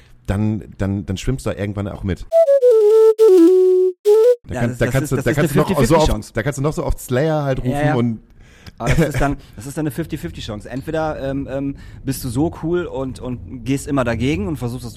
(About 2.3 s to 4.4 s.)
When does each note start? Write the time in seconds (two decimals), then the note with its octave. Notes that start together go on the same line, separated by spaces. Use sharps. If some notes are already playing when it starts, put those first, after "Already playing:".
2.33 E5
2.47 C#5
2.61 B4
2.71 A4
2.81 G#4
2.90 A4
3.19 A4
3.28 F#4
3.38 E4
3.48 F#4
4.06 G#4
4.14 A4
4.24 B4